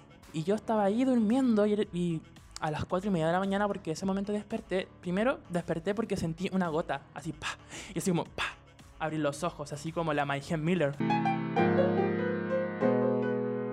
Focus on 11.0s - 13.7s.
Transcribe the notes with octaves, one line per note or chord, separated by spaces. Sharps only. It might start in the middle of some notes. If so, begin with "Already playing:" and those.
Already playing: C3 E3 A3
G#5
G5
G#2 F3 A#3 G5
C#5
G4
B4
C5
B2 G#3 B3 C5
C5
B4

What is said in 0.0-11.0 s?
Y yo estaba ahí durmiendo y, y a las 4 y media de la mañana porque ese momento desperté. Primero desperté porque sentí una gota, así, pa. Y así como, pa. Abrí los ojos, así como la Mayhem Miller.